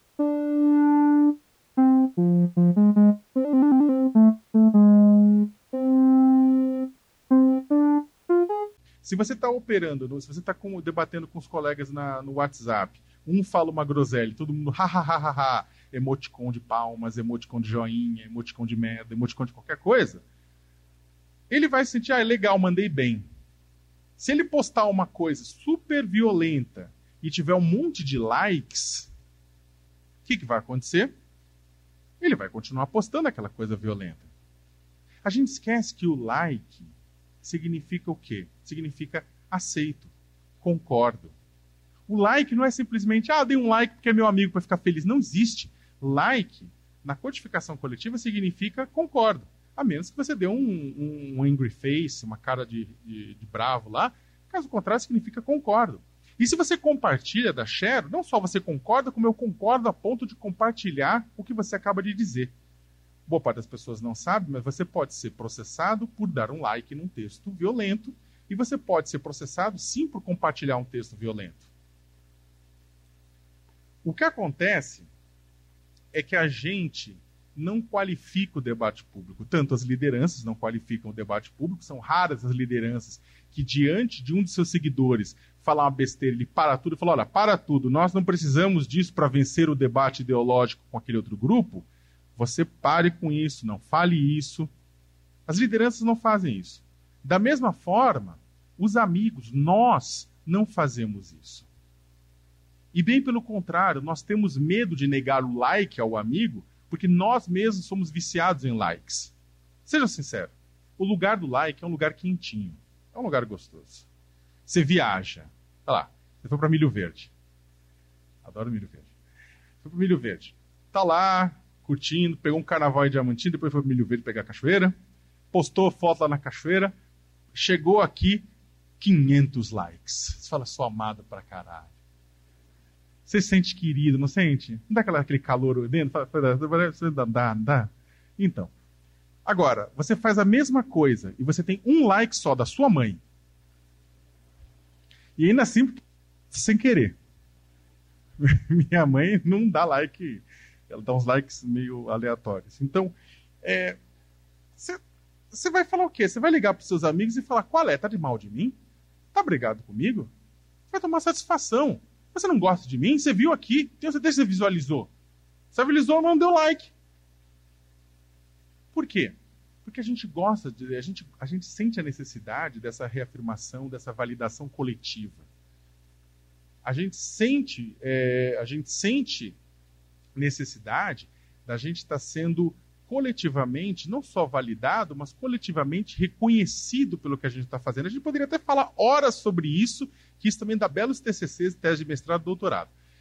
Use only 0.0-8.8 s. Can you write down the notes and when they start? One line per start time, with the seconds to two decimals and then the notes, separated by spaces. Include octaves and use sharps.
0.19 D4
1.77 C4
2.17 F3
2.57 F3
2.76 G#3
2.96 G#3
3.36 C4
3.45 D4
3.53 C4
3.62 D4
3.72 C4
3.80 D4
3.89 C4
4.15 A3
4.54 A3
4.74 G#3
5.73 C4
7.31 C4
7.70 D4
8.29 F4
8.49 G#4